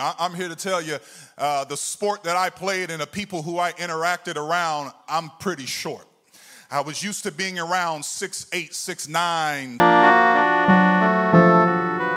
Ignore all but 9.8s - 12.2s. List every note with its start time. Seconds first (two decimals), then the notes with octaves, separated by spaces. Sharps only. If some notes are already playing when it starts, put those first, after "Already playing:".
Already playing: F3 A#3 D4
10.02 F#4
10.34 D4
10.68 F#3 F#4
11.01 A3
11.33 F3 A4
11.66 F#4
12.00 B4